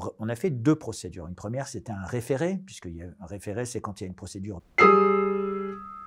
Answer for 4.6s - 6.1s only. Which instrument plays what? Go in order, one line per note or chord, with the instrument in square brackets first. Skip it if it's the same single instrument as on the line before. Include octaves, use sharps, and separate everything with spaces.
[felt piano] G3 G#4 D#6 E6 C7